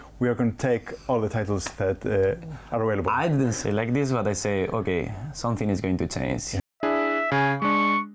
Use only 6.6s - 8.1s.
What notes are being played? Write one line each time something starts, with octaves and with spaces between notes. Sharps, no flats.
D4 E4 G#4 E5
C#3 G#5
G#3 D4 C#6